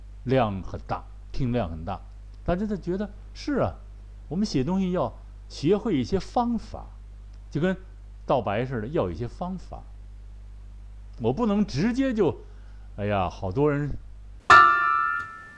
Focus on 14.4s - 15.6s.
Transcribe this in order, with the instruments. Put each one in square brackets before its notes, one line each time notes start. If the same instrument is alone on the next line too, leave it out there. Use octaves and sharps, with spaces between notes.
[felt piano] D6 E6 F6 A6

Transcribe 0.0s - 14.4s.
量很大，听量很大，大家就觉得是啊，我们写东西要学会一些方法，就跟道白似的，要有一些方法。我不能直接就，哎呀，好多人